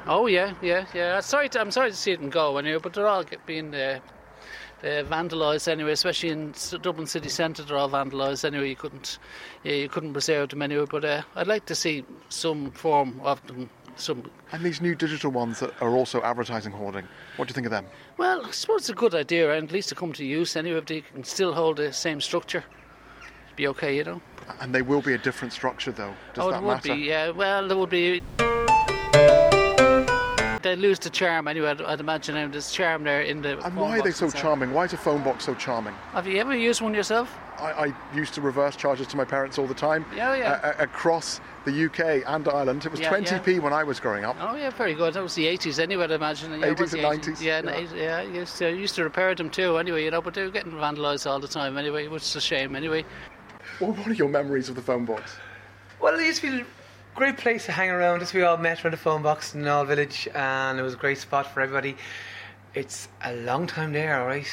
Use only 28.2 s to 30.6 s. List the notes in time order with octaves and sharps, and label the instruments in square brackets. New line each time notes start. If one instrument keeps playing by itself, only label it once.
[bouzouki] A#3
A5
G4
D3
E4
G4
C4
B4
A2